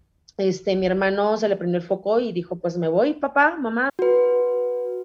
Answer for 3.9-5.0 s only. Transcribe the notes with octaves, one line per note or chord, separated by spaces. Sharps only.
F#4 B4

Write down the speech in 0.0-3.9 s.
este, mi hermano se le prendió el foco y dijo, pues me voy, papá, mamá,